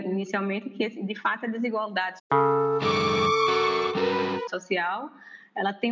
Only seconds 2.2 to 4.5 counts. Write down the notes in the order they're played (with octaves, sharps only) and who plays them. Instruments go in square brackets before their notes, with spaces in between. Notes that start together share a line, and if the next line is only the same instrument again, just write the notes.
[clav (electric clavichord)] C#3 [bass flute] A4
[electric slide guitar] F#2 D#3 G#3 [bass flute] A4 [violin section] C#6 D6
[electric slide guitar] F#4 A#4
[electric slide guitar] G3 C#4 F#4 [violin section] A#4 B4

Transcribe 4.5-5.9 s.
social ela tem